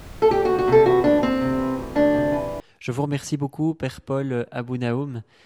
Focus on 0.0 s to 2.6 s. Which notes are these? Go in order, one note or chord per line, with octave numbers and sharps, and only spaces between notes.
A4
D2 G4
F#4
D2
F#4
C3 A4
E3 F#4
D2 D4
D2 C4
C3
E3
D2
D2 D4
C3
E3